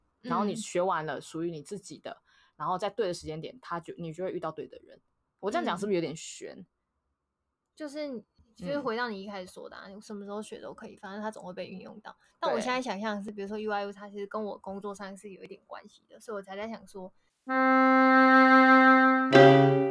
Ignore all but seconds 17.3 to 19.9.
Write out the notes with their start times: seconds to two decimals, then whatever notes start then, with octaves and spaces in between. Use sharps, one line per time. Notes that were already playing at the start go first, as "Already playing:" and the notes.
17.49 C4
19.33 C#3 G4 B5